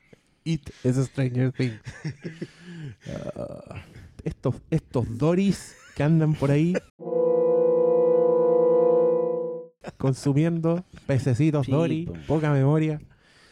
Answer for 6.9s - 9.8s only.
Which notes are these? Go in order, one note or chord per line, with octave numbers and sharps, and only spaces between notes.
E3 F3 A#3 B4